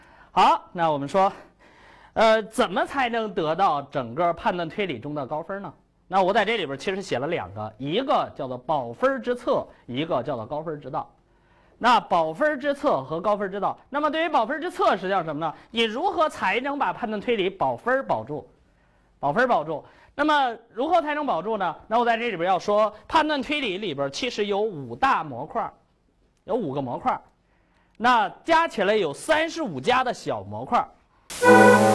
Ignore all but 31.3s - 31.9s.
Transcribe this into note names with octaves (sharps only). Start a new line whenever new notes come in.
A2 G#3 B4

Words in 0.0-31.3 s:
好，那我们说，呃，怎么才能得到整个判断推理中的高分呢？那我在这里边其实写了两个，一个叫做保分之策，一个叫做高分之道。那保分之策和高分之道，那么对于保分之策实际上什么呢？你如何才能把判断推理保分保住？保分保住。那么如何才能保住呢？那我在这里边要说，判断推理里边其实有五大模块，有五个模块，那加起来有三十五家的小模块，